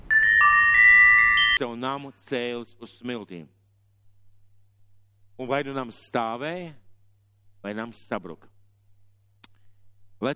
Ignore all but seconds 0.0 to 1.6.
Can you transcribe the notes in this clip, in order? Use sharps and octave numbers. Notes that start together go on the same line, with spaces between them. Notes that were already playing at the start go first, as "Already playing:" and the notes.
A6
A#6
D6
A#6
B6
B6
C7
G7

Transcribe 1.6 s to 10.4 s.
savu namu cēlus uz smiltīm. Un vai nu nams stāvēja, vai nams sabruka. Lai